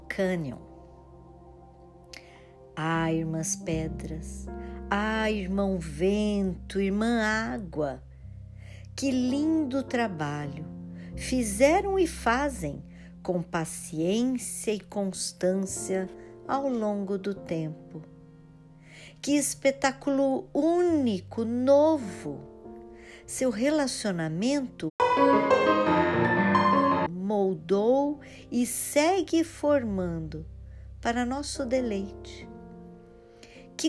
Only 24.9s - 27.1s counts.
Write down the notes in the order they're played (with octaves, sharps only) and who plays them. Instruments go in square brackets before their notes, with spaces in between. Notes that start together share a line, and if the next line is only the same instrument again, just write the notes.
[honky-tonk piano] B4
C#4
G#3
C5
D#4
F2
A#2
A6
G2
C6
C#4
F2